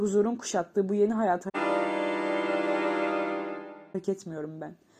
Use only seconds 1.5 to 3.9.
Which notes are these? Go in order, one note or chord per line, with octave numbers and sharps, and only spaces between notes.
E3 G3 G#3 D4 D#4 F4